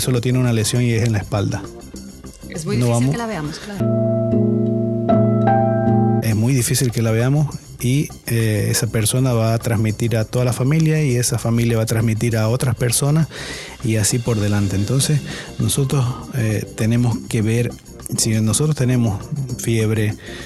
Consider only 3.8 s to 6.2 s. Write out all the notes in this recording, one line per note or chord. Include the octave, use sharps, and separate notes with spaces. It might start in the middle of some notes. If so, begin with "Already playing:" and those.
Already playing: A#2 G#3 E5
A#2 G#3
A#2 G#3 E5
G5
A#2 G#3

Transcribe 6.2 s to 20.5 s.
Es muy difícil que la veamos y eh, esa persona va a transmitir a toda la familia y esa familia va a transmitir a otras personas y así por delante. Entonces nosotros eh, tenemos que ver, si nosotros tenemos fiebre,